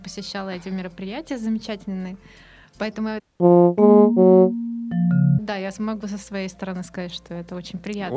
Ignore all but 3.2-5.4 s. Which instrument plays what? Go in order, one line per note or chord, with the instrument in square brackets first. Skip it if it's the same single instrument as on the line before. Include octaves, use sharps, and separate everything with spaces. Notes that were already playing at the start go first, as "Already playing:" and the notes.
[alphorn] F3
[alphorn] G#3 [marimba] A#3
[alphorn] F#3
[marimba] F3
C#3